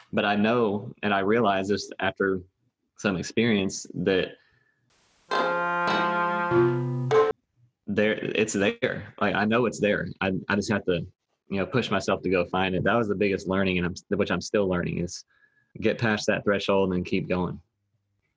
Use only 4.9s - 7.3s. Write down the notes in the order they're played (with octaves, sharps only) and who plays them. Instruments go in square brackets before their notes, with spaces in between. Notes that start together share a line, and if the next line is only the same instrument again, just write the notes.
[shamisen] C#3 A3 C5 [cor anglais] F3
[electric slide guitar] G#3 [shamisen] E4 F#4
[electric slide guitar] C3 B3 [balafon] F4
[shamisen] D3 [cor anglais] C4 [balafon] A4 C6 [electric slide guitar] F#5